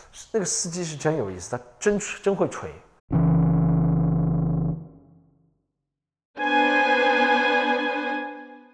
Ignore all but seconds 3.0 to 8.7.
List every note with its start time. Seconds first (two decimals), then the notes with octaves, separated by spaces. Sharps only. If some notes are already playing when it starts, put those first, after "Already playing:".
3.11 F#1 C#3 E3
6.40 B3 D4 B4 C5 G#5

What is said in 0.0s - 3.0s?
那个司机是真有意思，他真真会吹